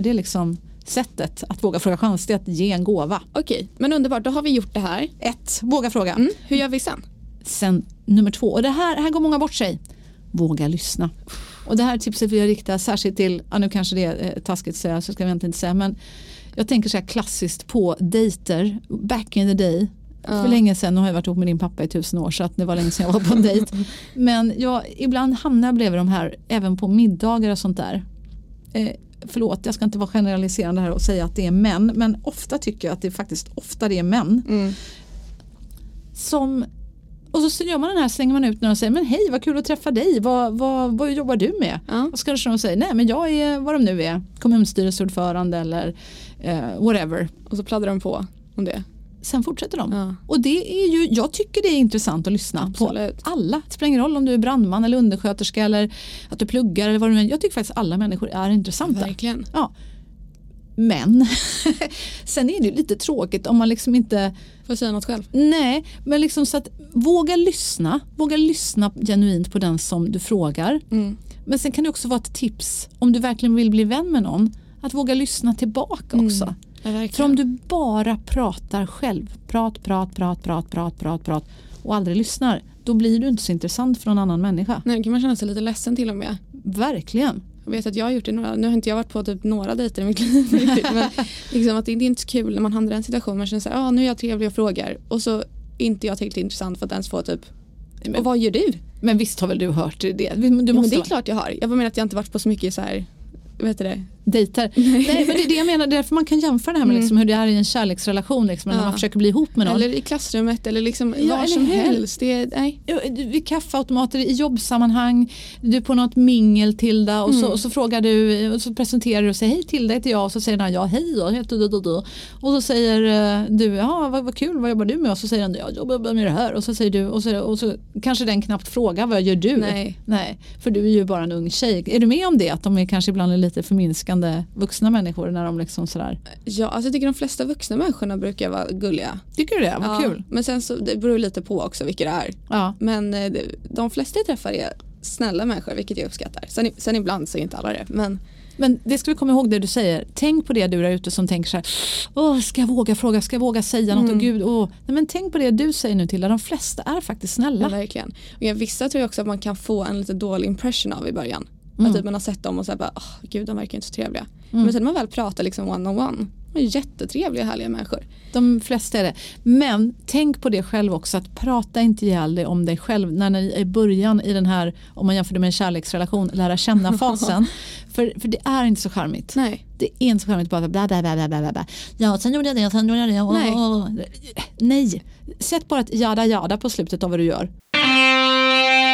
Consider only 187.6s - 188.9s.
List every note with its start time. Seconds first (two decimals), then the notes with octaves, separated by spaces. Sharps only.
187.75 D4
187.84 C4